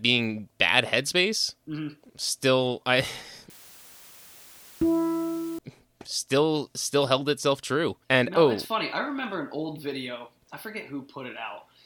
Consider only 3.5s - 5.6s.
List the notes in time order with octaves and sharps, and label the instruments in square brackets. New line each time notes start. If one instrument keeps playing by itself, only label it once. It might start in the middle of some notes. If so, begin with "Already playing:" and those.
[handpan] E4